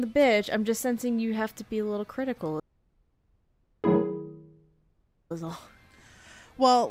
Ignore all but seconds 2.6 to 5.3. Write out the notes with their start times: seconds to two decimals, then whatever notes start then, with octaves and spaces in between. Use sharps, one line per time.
3.84 D#3 F#3 A3 E4 G#4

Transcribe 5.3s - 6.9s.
is all. well,